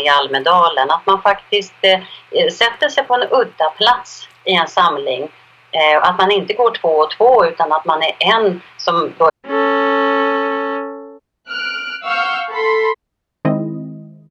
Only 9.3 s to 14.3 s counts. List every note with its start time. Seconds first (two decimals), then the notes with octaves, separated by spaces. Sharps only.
9.48 C#4 A4
11.49 F6 F#6 D7
12.04 F5 F#5 C#6 E6 F6 G6
12.50 A4 B5 C6
13.45 D#3 G#3 C4 E4 D#5